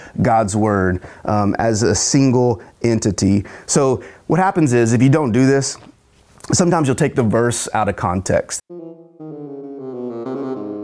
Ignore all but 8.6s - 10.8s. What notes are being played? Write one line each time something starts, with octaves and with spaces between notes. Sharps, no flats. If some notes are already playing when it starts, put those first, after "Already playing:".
F3
E3
D#3
D3
C#3
C#3
C3
B2
A#2
C3
C#3
C3
G#2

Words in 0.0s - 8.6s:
God's word. Um, as a single entity. So what happens is if you don't do this, sometimes you'll take the verse out of context.